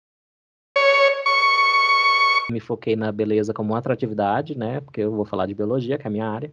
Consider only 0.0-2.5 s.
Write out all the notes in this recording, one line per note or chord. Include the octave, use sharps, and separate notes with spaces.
C#5
C#6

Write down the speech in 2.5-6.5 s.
me foquei na beleza como atratividade, né? Porque eu vou falar de biologia, que é a minha área.